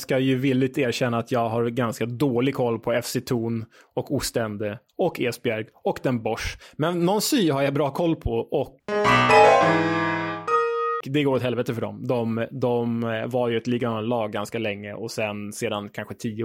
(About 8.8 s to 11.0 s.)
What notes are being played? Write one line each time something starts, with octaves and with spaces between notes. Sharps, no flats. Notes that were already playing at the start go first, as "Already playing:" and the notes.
G#3
B1 B5 C#6 D6 B6 E7
G#1 A4 D#5 G#5 B5 D#7
B4 C#5 E5 F5 G5 C6
G#2 E3
A#4 D#6